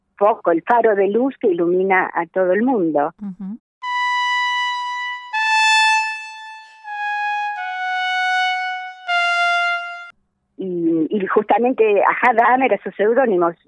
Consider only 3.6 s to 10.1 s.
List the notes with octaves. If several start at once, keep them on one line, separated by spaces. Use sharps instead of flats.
B5
A5
G#5
F#5
F5